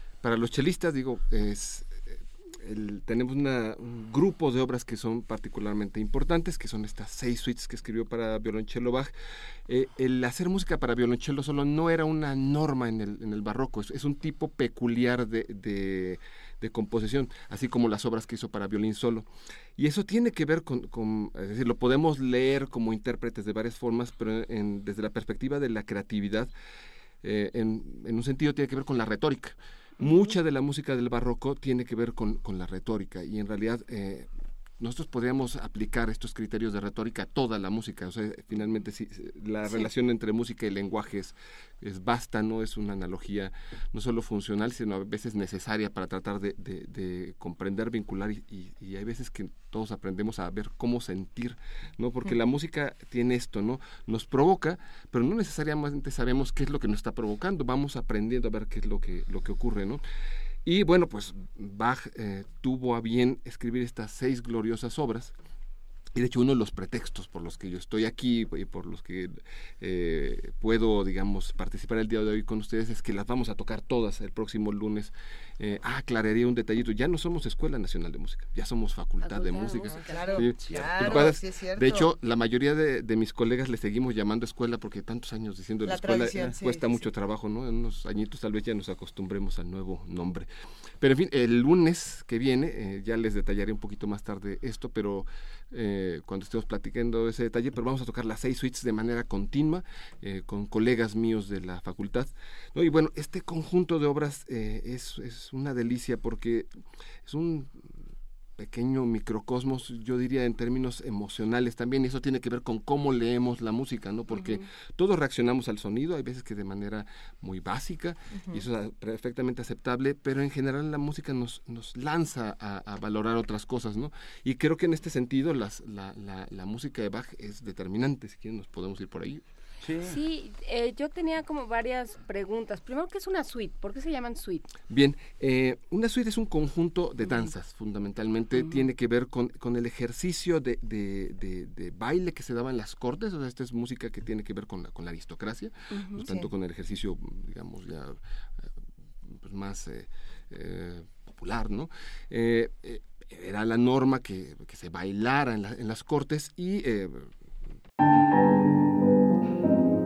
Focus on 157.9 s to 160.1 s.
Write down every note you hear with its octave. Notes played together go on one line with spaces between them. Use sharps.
D3 G5 A5
G3 B3 G#5 A#5
D3
G3 B3
F3
G#3 C4 D#4